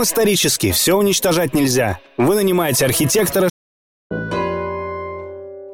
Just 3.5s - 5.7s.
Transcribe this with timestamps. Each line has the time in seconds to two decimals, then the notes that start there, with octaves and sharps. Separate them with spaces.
4.11 A1 B4
4.31 F2 A#3 C#4 G4 B4 D5 C6